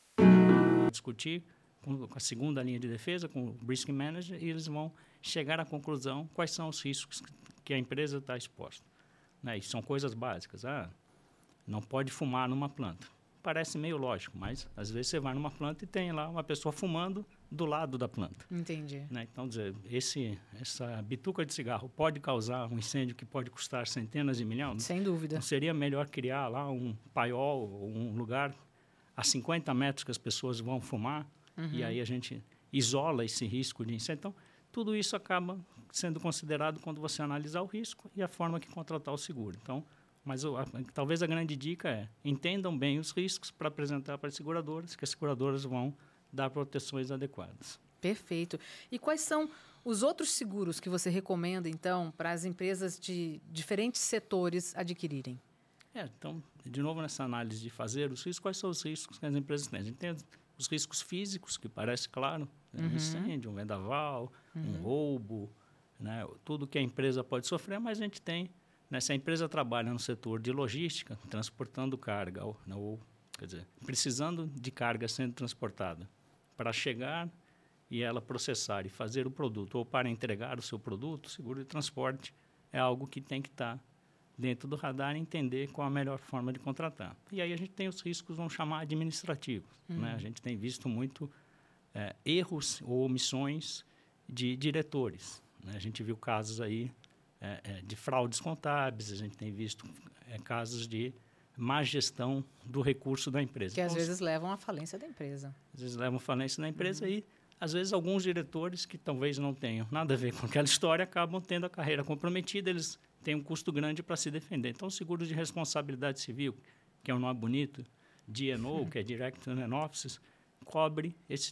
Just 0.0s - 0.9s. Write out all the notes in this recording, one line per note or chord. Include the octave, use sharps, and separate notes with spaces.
B2 F#3 A3 B3 D#4 G#4
E3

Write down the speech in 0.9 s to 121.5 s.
discutir com, a segunda linha de defesa, com o risk manager, e eles vão chegar à conclusão quais são os riscos que a empresa está exposta. Né, e são coisas básicas. Ah, não pode fumar numa planta parece meio lógico, mas às vezes você vai numa planta e tem lá uma pessoa fumando do lado da planta. Entendi. Né? Então, dizer, esse, essa bituca de cigarro pode causar um incêndio que pode custar centenas de milhões? Sem dúvida. Não seria melhor criar lá um paiol um lugar a 50 metros que as pessoas vão fumar uhum. e aí a gente isola esse risco de incêndio? Então, tudo isso acaba sendo considerado quando você analisar o risco e a forma que contratar o seguro. Então, mas a, talvez a grande dica é entendam bem os riscos para apresentar para as seguradoras, que as seguradoras vão dar proteções adequadas. Perfeito. E quais são os outros seguros que você recomenda, então, para as empresas de diferentes setores adquirirem? É, então, de novo, nessa análise de fazer os riscos, quais são os riscos que as empresas têm? A gente tem os riscos físicos, que parece claro, né? um incêndio, um vendaval, uhum. um roubo, né? tudo que a empresa pode sofrer, mas a gente tem né, se a empresa trabalha no setor de logística, transportando carga, ou, né, ou quer dizer, precisando de carga sendo transportada, para chegar e ela processar e fazer o produto, ou para entregar o seu produto, o seguro de transporte é algo que tem que estar tá dentro do radar e entender qual a melhor forma de contratar. E aí a gente tem os riscos, vamos chamar administrativos. Uhum. Né? A gente tem visto muito é, erros ou omissões de diretores. Né? A gente viu casos aí é, é, de fraudes contábeis, a gente tem visto é, casos de má gestão do recurso da empresa. Que às então, vezes levam à falência da empresa. Às vezes levam à falência da empresa uhum. e, às vezes, alguns diretores que talvez não tenham nada a ver com aquela história acabam tendo a carreira comprometida, eles têm um custo grande para se defender. Então, o seguro de responsabilidade civil, que é um nome bonito, DNO, que é Direct and Offices, cobre esse